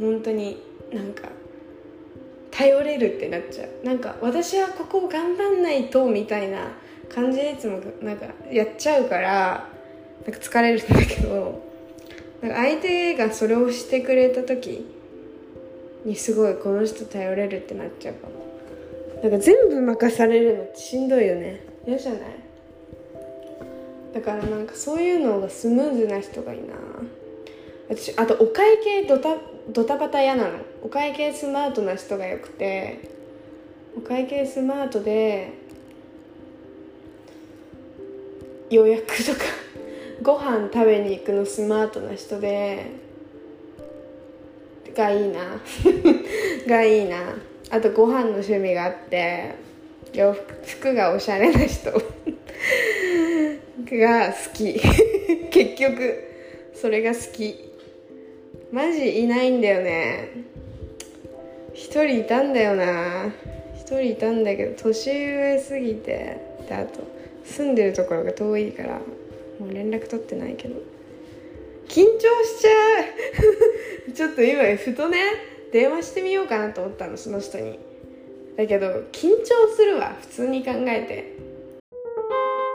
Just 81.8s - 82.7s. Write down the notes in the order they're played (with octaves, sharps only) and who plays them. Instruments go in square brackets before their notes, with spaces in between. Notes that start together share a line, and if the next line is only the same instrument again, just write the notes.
[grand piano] B4
A#4
A4
[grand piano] G#4 [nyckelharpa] C5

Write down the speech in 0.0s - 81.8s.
本当になんか頼れるってなっちゃう。なんか私はここを頑張んないとみたいな感じでいつもなんかやっちゃうからなんか疲れるんだけどなんか相手がそれをしてくれた時にすごいこの人頼れるってなっちゃうかも。なんか全部任されるのってしんどいよね。嫌じゃない？だからなんかそういうのがスムーズな人がいいな。私あとお会計ドタドタバタ嫌なの。お会計スマートな人がよくてお会計スマートで予約とかご飯食べに行くのスマートな人でがいいな。がいいな。あとご飯の趣味があって洋服服がおしゃれな人。が好き。結局それが好き。マジいないんだよね。一人いたんだよな。一人いたんだけど年上すぎてであと住んでるところが遠いから。もう連絡取ってないけど。緊張しちゃう。ちょっと今ふとね電話してみようかなと思ったのその人に。だけど緊張するわ普通に考えて。